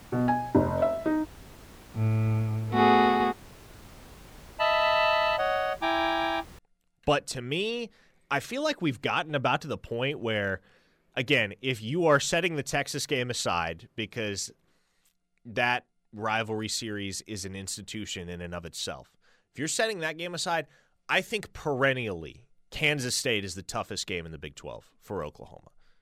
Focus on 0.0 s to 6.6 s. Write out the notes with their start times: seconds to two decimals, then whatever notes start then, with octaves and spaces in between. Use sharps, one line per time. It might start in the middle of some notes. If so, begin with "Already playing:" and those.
0.12 B2
0.28 G#5
0.55 F1
0.82 E5
1.06 D#4
1.95 A2
2.70 A3 B3 F#4 G#4
4.59 D#5 E5 A5 B5
5.38 C#5 D#5 F#5
5.82 E4 G5 G#5 A#5 D6